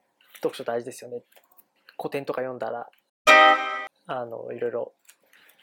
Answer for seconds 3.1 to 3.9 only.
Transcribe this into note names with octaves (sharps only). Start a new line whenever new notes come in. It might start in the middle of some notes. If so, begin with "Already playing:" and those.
C4 D#4 G4 D#5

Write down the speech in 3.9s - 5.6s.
あの、いろいろ、